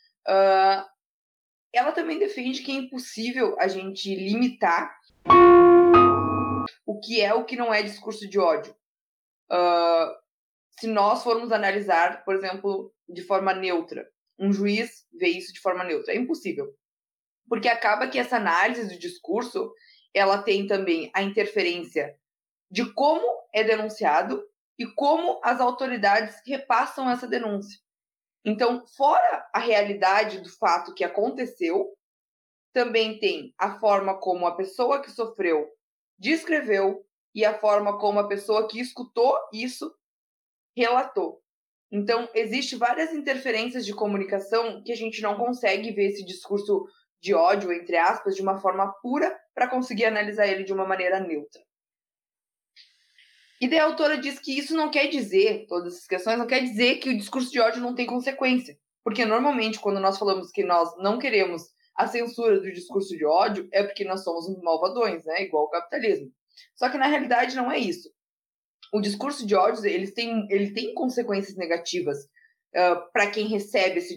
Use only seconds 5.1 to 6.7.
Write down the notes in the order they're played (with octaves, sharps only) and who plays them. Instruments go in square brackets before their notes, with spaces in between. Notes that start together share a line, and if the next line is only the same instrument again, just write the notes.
[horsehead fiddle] F4 [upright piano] C#6
[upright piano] D#6